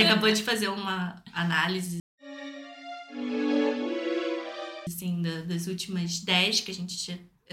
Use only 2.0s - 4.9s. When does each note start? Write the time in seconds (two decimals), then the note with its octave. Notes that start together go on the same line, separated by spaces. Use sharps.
2.17 C#4 D5 A#6
2.54 F5
3.06 B3 D4 A4 C#5 G#5
3.73 E4 F4 B4 C#5 E5
4.31 D5 D#5 G5 D6